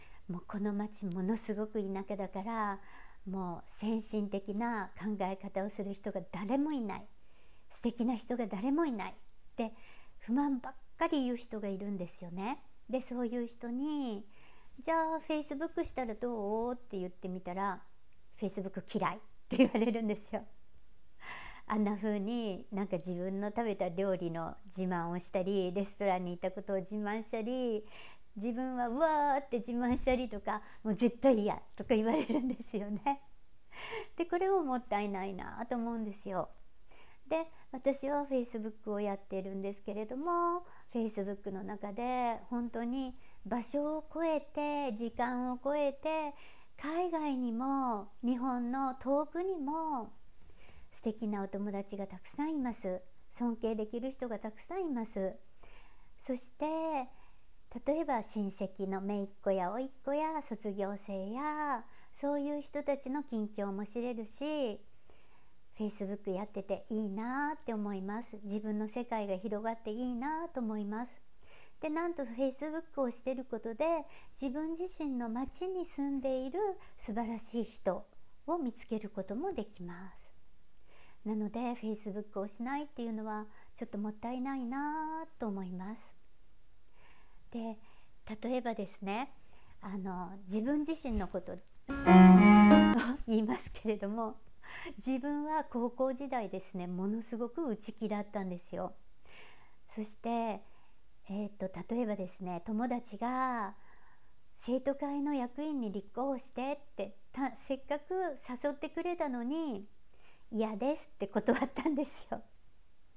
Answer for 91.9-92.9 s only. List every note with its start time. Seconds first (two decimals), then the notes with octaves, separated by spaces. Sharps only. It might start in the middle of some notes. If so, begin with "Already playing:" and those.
Already playing: C#4
92.06 F#3 F4
92.39 G#3
92.71 D#4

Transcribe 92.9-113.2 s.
言いますけれども自分は高校時代ですねものすごく内気だったんですよ。そして、えーと、例えばですね友達が生徒会の役員に立候補してってせっかく誘ってくれたのに嫌ですって断ったんですよ。